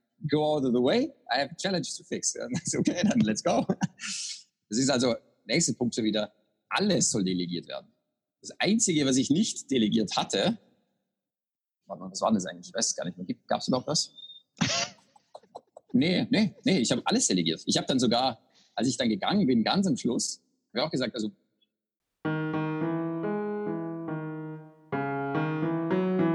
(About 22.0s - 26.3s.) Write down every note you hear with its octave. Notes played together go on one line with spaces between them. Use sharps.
D#3
D#3
E3
G#3
E3
D#3
C#3
D#3
E3
F#3
E3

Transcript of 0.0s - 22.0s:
go out of the way, I have a challenge to fix. Ja, okay, dann let's go. Das ist also nächster Punkt schon wieder, alles soll delegiert werden. Das Einzige, was ich nicht delegiert hatte, warte mal, was war das eigentlich? Ich weiß es gar nicht mehr. Gab es überhaupt was? nee, nee, nee, ich habe alles delegiert. Ich habe dann sogar, als ich dann gegangen bin, ganz am Schluss, habe ich auch gesagt, also